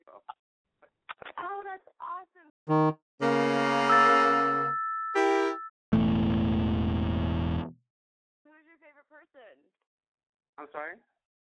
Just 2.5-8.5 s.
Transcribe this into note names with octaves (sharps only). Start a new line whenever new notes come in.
D#3
C#3 A#3 B3
E6 A6
E4 G4 A#4
E1 E2 A2 A3